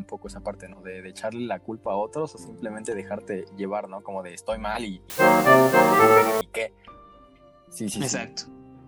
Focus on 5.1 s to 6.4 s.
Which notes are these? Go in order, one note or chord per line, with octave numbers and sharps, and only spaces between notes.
D#3 F#3 A#3 C5
C3 D5
D#3 F#3 A#3 C5
G4
A2 A4
A4
A#4
A3